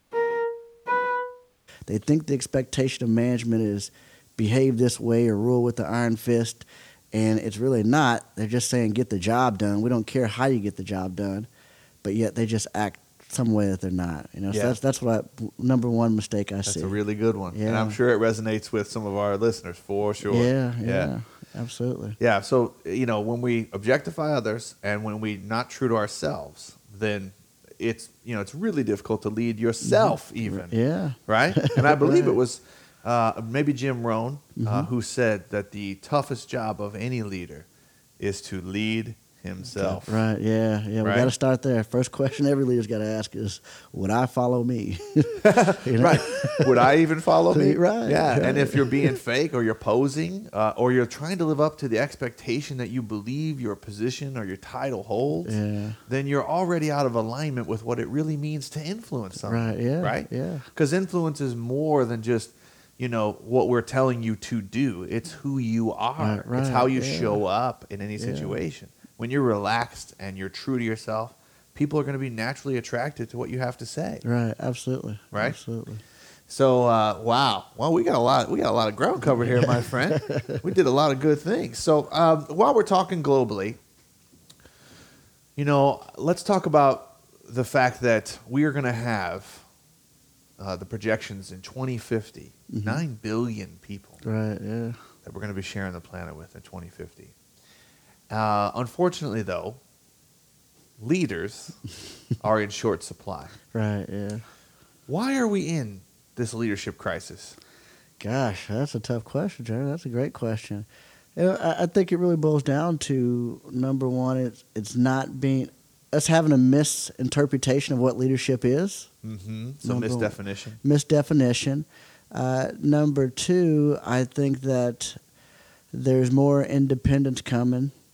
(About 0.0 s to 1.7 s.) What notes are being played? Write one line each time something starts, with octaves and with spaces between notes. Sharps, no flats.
A#4
B4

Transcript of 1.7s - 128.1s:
they think the expectation of management is behave this way or rule with the iron fist and it's really not. They're just saying get the job done. We don't care how you get the job done, but yet they just act some way that they're not. You know, Yeah. so that's that's what I, number one mistake I That's see. That's a really good one, and Yeah. I'm sure it resonates with some of our listeners for sure. yeah, yeah, yeah. absolutely. Yeah, So you know, when we objectify others and when we not true to ourselves, then it's you know it's really difficult to lead yourself even. Yeah, right? And I believe Right. it was uh, maybe Jim Rohn uh, Mhm. who said that the toughest job of any leader is to lead himself. right. Yeah, yeah. We Right. got to start there. First question every leader's got to ask is, "Would I follow me?" Right. Would I even follow me? Right, Yeah. right. And if you're being fake or you're posing uh, or you're trying to live up to the expectation that you believe your position or your title holds, Yeah. then you're already out of alignment with what it really means to influence someone. Right. Yeah. Right? Yeah. Because influence is more than just, you know, what we're telling you to do. It's who you are. Right, it's how you yeah. show up in any Yeah. situation. When you're relaxed and you're true to yourself, people are going to be naturally attracted to what you have to say. Right. Absolutely. Right? Absolutely. So, uh, wow. Well, we got a lot. We got a lot of ground covered here, my friend. we did a lot of good things. So, um, while we're talking globally, you know, let's talk about the fact that we are going to have uh, the projections in 2050, Mhm. 9 billion people Right. Yeah. that we're going to be sharing the planet with in 2050. Uh, unfortunately, though, leaders are in short supply. Right. Yeah. Why are we in this leadership crisis? Gosh, that's a tough question, Jerry. That's a great question. I, I think it really boils down to number one, it's it's not being us having a misinterpretation of what leadership is, Mm-hmm. So Number- misdefinition. misdefinition. Uh, number two, I think that there's more independence coming,